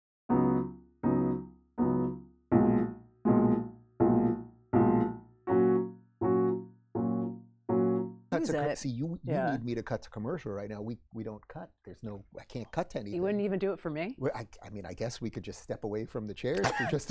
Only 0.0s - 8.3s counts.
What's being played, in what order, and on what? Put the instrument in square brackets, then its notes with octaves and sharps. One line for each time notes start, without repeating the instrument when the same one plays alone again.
[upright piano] C#2 C#3 F#3 B3 D#4
C#2 C#3 F#3 B3 D#4
C#2 C#3 F#3 B3 D#4
B1 A#2 F3 G#3
B1 A#2 F3 G#3
B1 A#2 F3 G#3
B1 A#2 F3 G#3
A#2 F#3 C#4 F#4
A#2 F#3 C#4 F#4
A#2 F#3 C#4 F#4
A#2 F#3 C#4 F#4